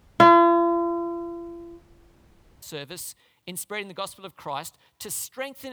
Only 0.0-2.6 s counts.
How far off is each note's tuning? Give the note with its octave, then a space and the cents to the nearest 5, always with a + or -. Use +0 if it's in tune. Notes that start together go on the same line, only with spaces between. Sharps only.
F4 -45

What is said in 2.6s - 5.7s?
service in spreading the gospel of Christ, to strengthen